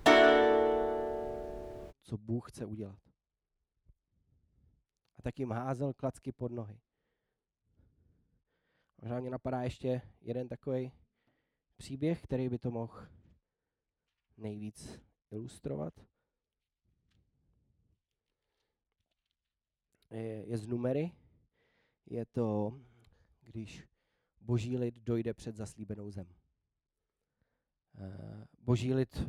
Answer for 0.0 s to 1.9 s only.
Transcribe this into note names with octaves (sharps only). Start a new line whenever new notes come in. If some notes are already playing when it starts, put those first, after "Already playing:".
A#3 D4 E4 F#4 A4